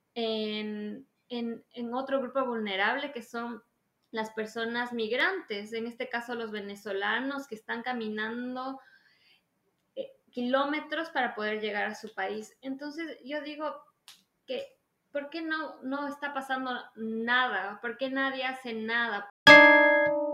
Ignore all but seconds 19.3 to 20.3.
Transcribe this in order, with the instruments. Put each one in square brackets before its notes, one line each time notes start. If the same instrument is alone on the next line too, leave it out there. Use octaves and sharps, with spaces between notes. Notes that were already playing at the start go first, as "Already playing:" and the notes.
[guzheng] D4 D#4 [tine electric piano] G#6 C7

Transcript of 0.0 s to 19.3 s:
en, otro grupo vulnerable que son las personas migrantes, en este caso los venezolanos que están caminando eh, kilómetros para poder llegar a su país. Entonces yo digo que, ¿por qué no, no está pasando nada? ¿Por qué nadie hace nada?